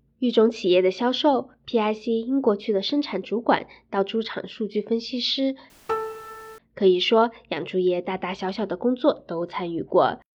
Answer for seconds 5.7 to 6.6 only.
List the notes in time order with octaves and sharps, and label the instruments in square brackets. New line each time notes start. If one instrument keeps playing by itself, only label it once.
[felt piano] A4 E6